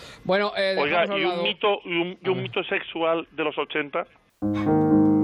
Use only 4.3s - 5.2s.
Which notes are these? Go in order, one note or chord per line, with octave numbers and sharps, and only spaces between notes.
G#2
D#3 A#3
G#2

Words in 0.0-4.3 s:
Bueno, eh, Oiga, y un mito, y un, y un mito sexual de los 80,